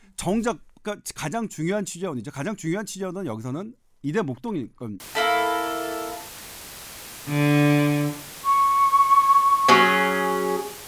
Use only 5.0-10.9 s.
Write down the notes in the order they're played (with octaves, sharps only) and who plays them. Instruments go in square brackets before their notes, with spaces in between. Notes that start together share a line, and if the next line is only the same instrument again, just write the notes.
[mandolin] A#3 E4 A4
[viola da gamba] D3
[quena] C#6
[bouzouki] F#3 C#4 G#4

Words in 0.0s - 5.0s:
정작 그러니까 가장 중요한 취재원이죠. 가장 중요한 취재원은 여기서는 이대 겁니다.